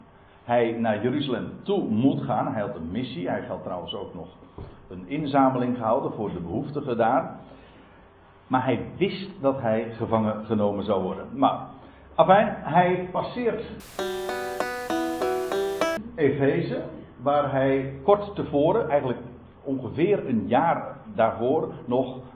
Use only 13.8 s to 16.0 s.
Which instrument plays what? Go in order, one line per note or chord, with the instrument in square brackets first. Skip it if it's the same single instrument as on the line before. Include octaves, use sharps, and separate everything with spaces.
[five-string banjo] G3 [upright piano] F#4
[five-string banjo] B3
B3
[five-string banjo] B3 [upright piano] E4
[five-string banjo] E3 [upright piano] F#4
[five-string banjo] G3 [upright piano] G4
[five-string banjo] E4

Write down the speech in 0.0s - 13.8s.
hij naar Jeruzalem toe moet gaan. Hij had een missie, hij had trouwens ook nog een inzameling gehouden voor de behoeftigen daar. Maar hij wist dat hij gevangen genomen zou worden. Maar, afijn, hij passeert